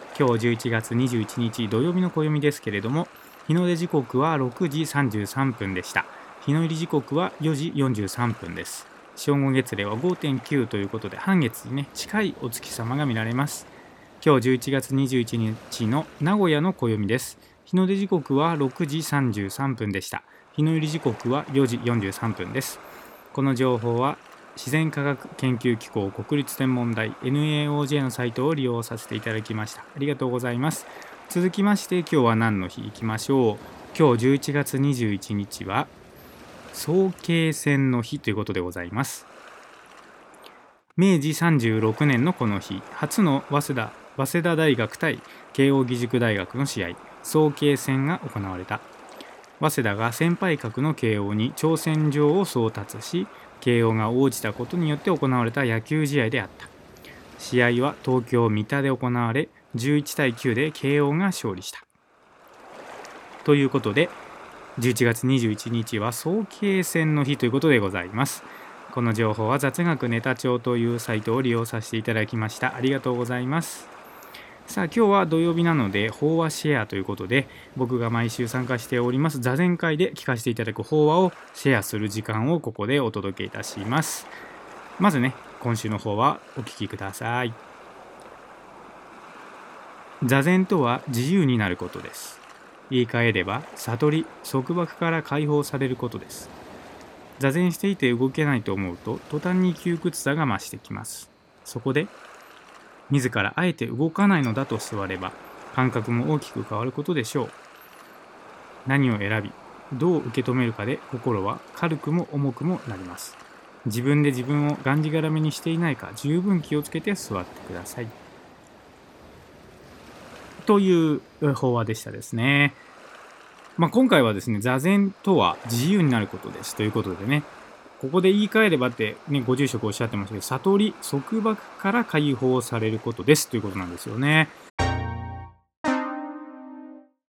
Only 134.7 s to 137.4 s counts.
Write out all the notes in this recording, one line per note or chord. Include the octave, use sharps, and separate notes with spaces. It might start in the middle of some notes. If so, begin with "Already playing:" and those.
A#1 F2 G5 A#5 C#6
C4 D4 D#4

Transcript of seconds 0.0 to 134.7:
今日11月21日土曜日の暦ですけれども 日の出時刻は6時33分でした。日の入り時刻は4時43分です。正午月齢は5.9ということで半月にね近いお月様が見られます。今日11月21日の名古屋の暦です。日の出時刻は6時33分でした。日の入り時刻は4時43分です。この情報は 自然科学研究機構国立天文台 NAOJ のサイトを利用させていただきました。ありがとうございます。続きまして今日は何の日いきましょう。今日11月21日は 早慶戦の日ということでございます。明治36年のこの日初の早稲田早稲田大学対 慶應義塾大学の試合早慶戦が行われた。早稲田が先輩格の慶応に挑戦状を送達し慶応が応じたことによって行われた野球試合であった 試合は東京三田で行われ11対9で慶応が勝利した ということで 11月21日は早慶戦の日ということでございます。この情報は雑学ネタ帳というサイトを利用させていただきました。ありがとうございます。さあ今日は土曜日なので法話シェアということで僕が毎週参加しております座禅会で聞かせていただく法話をシェアする時間をここでお届けいたします。まずね、今週の法話お聞きください。座禅とは自由になることです。言い換えれば悟り束縛から解放されることです座禅していて動けないと思うと途端に窮屈さが増してきますそこで自らあえて動かないのだと座れば感覚も大きく変わることでしょう。何を選びどう受け止めるかで心は軽くも重くもなります。自分で自分をがんじがらめにしていないか十分気をつけて座ってください。という法話でしたですね。まあ、今回はですね、座禅とは自由になることです。ということでね、ここで言い換えればって、ね、ご住職おっしゃってましたけど、悟り、束縛から解放されることですということなんですよね。